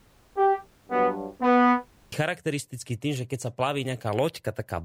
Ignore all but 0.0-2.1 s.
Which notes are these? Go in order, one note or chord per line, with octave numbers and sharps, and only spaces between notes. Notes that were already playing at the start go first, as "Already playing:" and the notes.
G4
G2 F#3 B3
B3